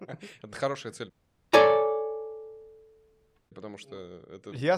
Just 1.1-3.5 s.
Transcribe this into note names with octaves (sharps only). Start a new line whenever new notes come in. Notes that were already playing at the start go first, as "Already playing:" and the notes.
A4 C#5 D5 G#5 A#5